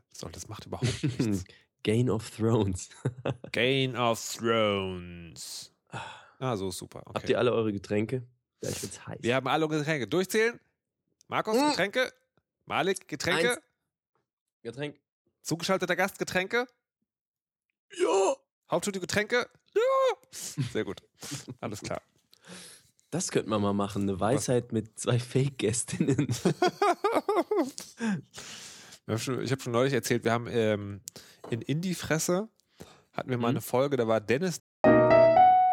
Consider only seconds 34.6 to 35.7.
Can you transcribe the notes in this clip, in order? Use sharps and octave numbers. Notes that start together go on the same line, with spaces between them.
B2 A#3 D#4 D#5
E5
F#5